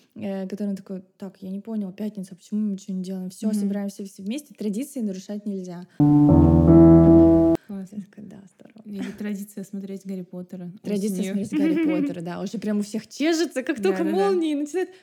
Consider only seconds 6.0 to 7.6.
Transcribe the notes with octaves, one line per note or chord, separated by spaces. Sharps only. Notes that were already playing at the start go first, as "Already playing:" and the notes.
Already playing: D3
E2
E3
E3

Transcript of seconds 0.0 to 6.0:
э, которая такой, так, я не понял, пятница, почему мы ничего не делаем? Все, Мгм. собираемся все вместе. Традиции нарушать нельзя.